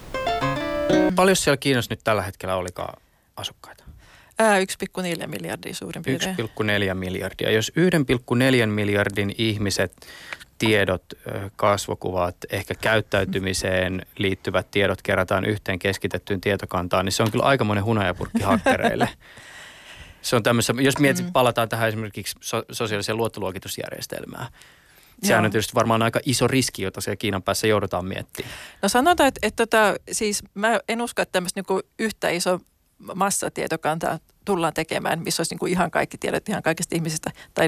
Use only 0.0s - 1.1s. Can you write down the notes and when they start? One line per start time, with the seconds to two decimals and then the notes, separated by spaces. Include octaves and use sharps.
0.14 C5
0.26 A4 F5
0.41 C#3 C5
0.56 D4 E4
0.89 F#3 D#4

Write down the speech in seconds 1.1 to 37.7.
Mm. Paljon siellä Kiinassa nyt tällä hetkellä olikaan asukkaita? 1,4 miljardia suurin piirtein. 1,4 miljardia. Jos 1,4 miljardin ihmiset tiedot, kasvokuvat, ehkä käyttäytymiseen liittyvät tiedot kerätään yhteen keskitettyyn tietokantaan, niin se on kyllä aikamoinen hunajapurkki hakkereille. Se on tämmössä, jos mietit, mm. palataan tähän esimerkiksi so- sosiaaliseen luottoluokitusjärjestelmään. Sehän on tietysti varmaan aika iso riski, jota siellä Kiinan päässä joudutaan miettimään. No sanotaan, että, että, että siis mä en usko, että tämmöistä niin yhtä iso massatietokantaa tullaan tekemään, missä olisi niin kuin ihan kaikki tiedot ihan kaikista ihmisistä, tai ei